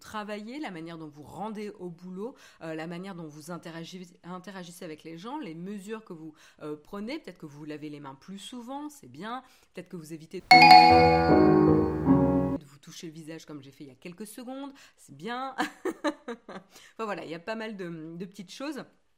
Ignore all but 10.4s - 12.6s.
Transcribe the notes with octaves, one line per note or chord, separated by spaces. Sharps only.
E3 B3 F#5
G#5
F#5
E2
D#3 G#3 D#4 F#4
D#2
C#3 F#3 C#4